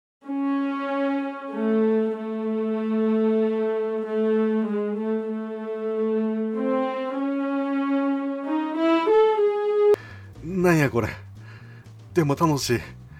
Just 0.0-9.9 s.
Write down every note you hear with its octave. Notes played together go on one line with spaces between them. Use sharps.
C#4
A3
A3
A3
G#3
A3
A3
C4
C#4
D#4
E4
A4
G#4